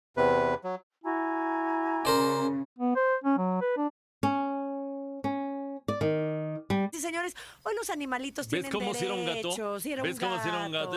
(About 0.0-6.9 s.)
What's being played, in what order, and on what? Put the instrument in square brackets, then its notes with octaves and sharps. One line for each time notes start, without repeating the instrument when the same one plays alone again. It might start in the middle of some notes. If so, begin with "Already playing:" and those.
[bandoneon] E2 C3 B4
F#3
[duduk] E4 [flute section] F#4 G#5 A#5
[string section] C#3 [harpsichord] A#4 C5 D5
[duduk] B3
C5
C#4
F#3
B4
D4
[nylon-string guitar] C#4
C#4
D5
D#3
G3